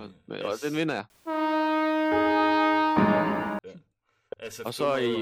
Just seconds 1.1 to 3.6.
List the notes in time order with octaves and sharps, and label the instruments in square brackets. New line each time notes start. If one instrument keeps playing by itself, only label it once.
[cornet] D#4
[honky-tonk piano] G#4
A1 G#3